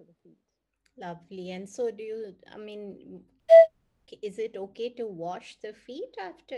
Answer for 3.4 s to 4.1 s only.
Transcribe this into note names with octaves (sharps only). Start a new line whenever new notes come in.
E5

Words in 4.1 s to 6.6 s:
is it okay to wash the feet after